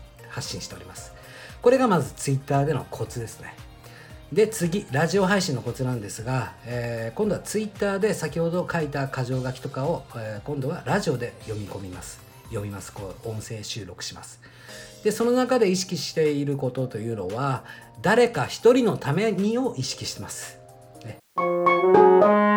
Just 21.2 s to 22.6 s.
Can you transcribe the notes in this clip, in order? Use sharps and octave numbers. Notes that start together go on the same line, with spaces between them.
F3 C#6
C#6
F#3
G#4
G#3 D#5